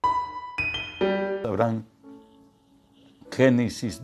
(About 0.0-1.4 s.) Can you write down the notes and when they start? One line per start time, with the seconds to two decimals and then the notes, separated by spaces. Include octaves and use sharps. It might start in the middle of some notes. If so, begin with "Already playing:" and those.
0.04 B5
0.58 D#7
0.74 G7
1.01 G3